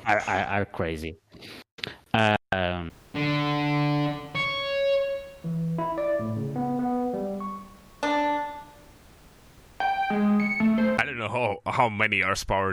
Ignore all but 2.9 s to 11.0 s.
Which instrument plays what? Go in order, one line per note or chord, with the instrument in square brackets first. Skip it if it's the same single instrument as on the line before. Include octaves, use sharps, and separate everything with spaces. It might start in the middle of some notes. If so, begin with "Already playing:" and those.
[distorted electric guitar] D3
C#5
[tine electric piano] E3
E4
D5
A2
C#3
B3
B3
G3
C#6
[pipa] D4
[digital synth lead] G5
G#3
C#7
A3
C5